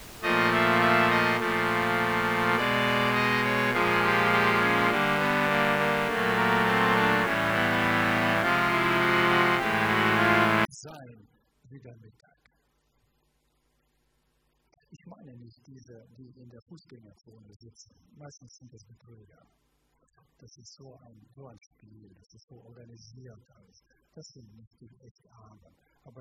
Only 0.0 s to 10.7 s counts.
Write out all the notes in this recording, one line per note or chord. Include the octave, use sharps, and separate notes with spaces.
A#2 F3 A3 D#5
E5
E5
D#5
A#2 F3 A3
B2 G#3 D5
D#5
C#5
A#2 F3 G#3 G#4
G4
G4
C#4
D3 G3 A#3
B3
A#3
A#3
A#2 F#3 A3
A#3
C4
D4
A2 E3 G3 C#4
B3
C3 F3 G#3 F4
E4
F#4
F#4
A2 E3 G#3 G4
F#4
F4